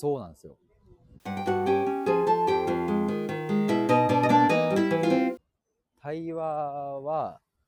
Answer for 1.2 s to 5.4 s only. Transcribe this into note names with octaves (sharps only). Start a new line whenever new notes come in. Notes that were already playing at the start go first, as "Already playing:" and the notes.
G2 F#5
G5
G2 F#4 F#5
C#4 G4 G5
C#4
F3 G#4 G#5
F3 A4 A5
F2 G4 G5
F2 F4 F5
G#3
D#3
D#3
G#3
B2 E4 E5
B2 D#4 D#5
B2 D4 D5
D#5
A#3 D4 D5
E3 D#4 D#5
G3
E4 E5
E3
F4 F5
C4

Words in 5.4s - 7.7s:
対話は